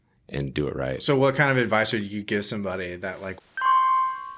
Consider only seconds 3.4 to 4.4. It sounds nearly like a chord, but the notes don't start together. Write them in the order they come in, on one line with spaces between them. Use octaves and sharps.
G6 C6 C#6